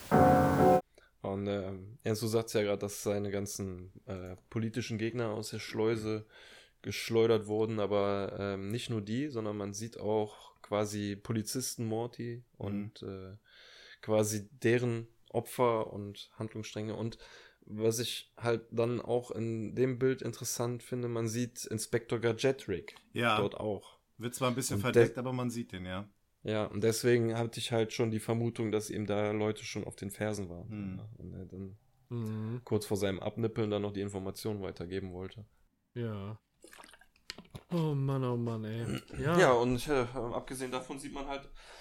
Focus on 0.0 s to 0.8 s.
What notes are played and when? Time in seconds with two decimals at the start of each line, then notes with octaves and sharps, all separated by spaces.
0.11 F#1 E2 D3 A3 C4
0.58 D3 F#3 C4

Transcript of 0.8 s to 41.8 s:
Und Ernst, du sagst ja gerade, dass seine ganzen äh, politischen Gegner aus der Schleuse geschleudert wurden, aber ähm, nicht nur die, sondern man sieht auch quasi Polizisten Morty und äh, quasi deren Opfer und Handlungsstränge und was ich halt dann auch in dem Bild interessant finde, man sieht Inspektor Gadgetrick Ja. dort auch. Wird zwar ein bisschen Und verdeckt, aber man sieht den, ja. Ja, und deswegen hatte ich halt schon die Vermutung, dass ihm da Leute schon auf den Fersen waren. Hm. Ja, Und er dann Mhm. kurz vor seinem Abnippeln dann noch die Informationen weitergeben wollte. Ja. Oh Mann, oh Mann, ey. Ja, Ja, und äh, abgesehen davon sieht man halt